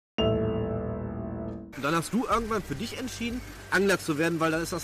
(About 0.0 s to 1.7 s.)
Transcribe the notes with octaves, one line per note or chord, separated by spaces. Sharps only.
D#1 A1 A3 E5 F7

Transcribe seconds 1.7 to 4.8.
Und dann hast du irgendwann für dich entschieden, Angler zu werden, weil dann ist das